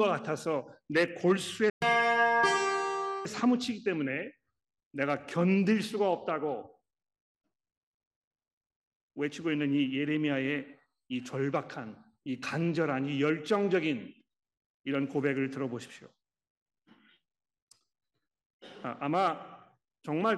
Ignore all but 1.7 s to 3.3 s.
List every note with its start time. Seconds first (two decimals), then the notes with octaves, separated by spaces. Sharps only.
1.82 A#3
2.43 G4